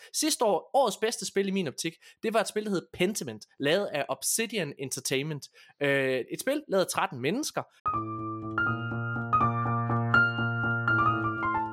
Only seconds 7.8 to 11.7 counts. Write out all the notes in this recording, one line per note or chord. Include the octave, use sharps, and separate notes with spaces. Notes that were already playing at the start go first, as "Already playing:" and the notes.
D#6
A2 D6
A2
A2
F6
A#2 D#6
A#2
A#2
D#6
A#2 D6
A#2
A#2
A#2 F6
A#2
A#2
A2 F6
D6
D#6
A2
D6
A2
C6
A5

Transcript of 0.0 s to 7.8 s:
Sidste år, årets bedste spil i min optik, det var et spil, der hed Pentiment, lavet af Obsidian Entertainment. Øh, et spil lavet af 13 mennesker,